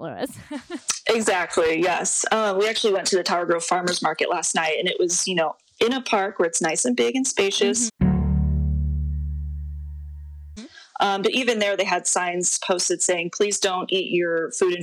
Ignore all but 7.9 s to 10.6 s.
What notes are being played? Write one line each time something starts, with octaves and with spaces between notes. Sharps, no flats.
D2 F#3